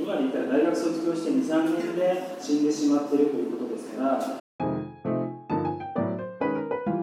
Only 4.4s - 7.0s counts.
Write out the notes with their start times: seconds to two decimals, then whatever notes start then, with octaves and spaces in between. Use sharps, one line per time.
4.60 F2 C3 D#3 G#3 G#5
5.05 C3 F3 A3 C4 D#4
5.49 G2 D3 F3 A#3 D#4 A5
5.65 G#5
5.80 G5
5.95 A2 F#3 B3 D5
6.18 C5
6.40 D#3 G#3 C#4 B4
6.55 A#4
6.71 B4
6.86 E3 G3 F4